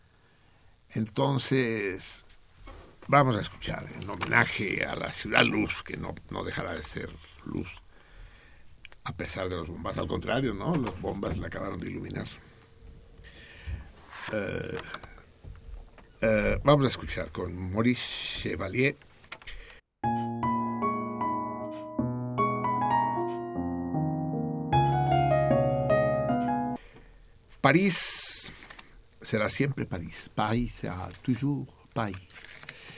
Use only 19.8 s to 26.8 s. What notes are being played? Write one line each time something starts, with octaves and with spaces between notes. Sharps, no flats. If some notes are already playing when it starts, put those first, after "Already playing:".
A#2 G#5
A#2 B5
G#3 C#6
D#4 B5
D#4
B2
G#3 C#6
B5
B3 G#5
A#5
F4
F2
D#3
A#3
C#2 G#5
F#5
F#5
C#2 F5
D#5
B2 C#5
G#3 D#5
B3 F5
G#5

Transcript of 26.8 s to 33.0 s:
París será siempre París. París será toujours París.